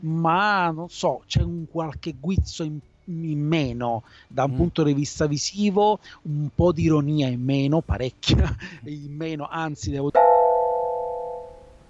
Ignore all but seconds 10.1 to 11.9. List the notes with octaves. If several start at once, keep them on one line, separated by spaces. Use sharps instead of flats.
B4 C5 E5 F5 G#5 A5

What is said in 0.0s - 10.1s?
ma non so, c'è un qualche guizzo in in meno da un mm. punto di vista visivo, un po' di ironia in meno, parecchia in meno, anzi devo